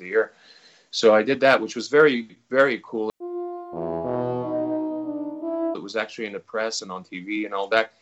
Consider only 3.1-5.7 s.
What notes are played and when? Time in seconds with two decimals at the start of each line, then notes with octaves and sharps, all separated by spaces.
3.21 F4
3.72 E2
4.04 B2
4.45 D#4
5.05 D4
5.42 E4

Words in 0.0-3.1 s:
the year. So I did that, which was very, very cool.